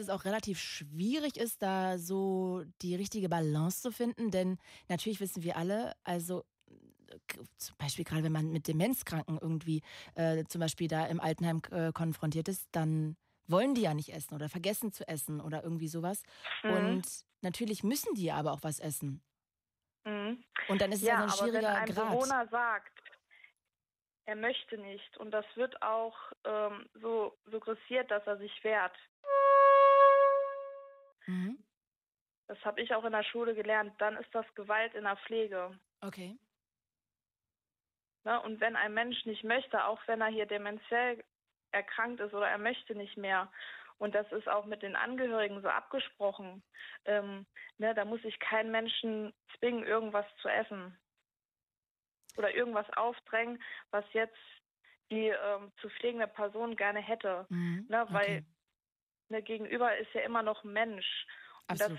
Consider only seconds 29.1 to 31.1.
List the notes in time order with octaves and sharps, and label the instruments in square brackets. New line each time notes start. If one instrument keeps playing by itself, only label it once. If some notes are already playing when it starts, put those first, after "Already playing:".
[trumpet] C#5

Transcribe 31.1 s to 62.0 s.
Mhm. Das habe ich auch in der Schule gelernt. Dann ist das Gewalt in der Pflege. Okay. Ne? Und wenn ein Mensch nicht möchte, auch wenn er hier dementiell erkrankt ist oder er möchte nicht mehr, und das ist auch mit den Angehörigen so abgesprochen, ähm, ne, da muss ich keinen Menschen zwingen, irgendwas zu essen oder irgendwas aufdrängen, was jetzt die ähm, zu pflegende Person gerne hätte. Mhm. Ne, weil okay. ne, gegenüber ist ja immer noch ein Mensch. Und Absolut.